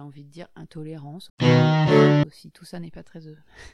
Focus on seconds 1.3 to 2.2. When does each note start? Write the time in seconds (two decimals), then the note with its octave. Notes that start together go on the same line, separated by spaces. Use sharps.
1.42 B2 D#3
1.87 D3 F#3 A3